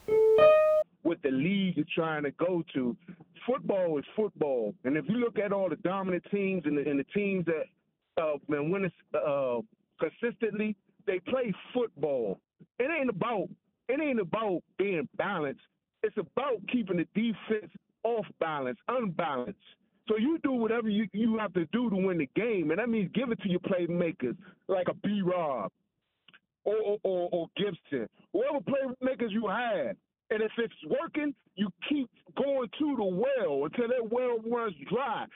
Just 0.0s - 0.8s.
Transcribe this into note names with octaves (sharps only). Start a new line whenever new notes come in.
A4
D#5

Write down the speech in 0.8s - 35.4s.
what the league is trying to go to. Football is football, and if you look at all the dominant teams and the, and the teams that uh, been winning uh, consistently, they play football. It ain't about it ain't about being balanced. It's about keeping the defense off balance, unbalanced. So you do whatever you, you have to do to win the game, and that means give it to your playmakers, like a B Rob or, or, or, Gibson, whoever playmakers you have. And if it's working, you keep going to the well until that well runs dry.